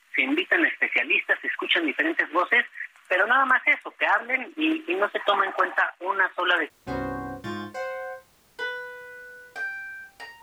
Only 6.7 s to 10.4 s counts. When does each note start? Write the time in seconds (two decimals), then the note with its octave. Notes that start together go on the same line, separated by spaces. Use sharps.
6.87 C2 G2 B3 C#4 F#4 C5
7.44 G#2 G#3 F4 C#6 G6 A6
7.74 C5 F#5
8.59 B4
9.56 G5
10.20 A#5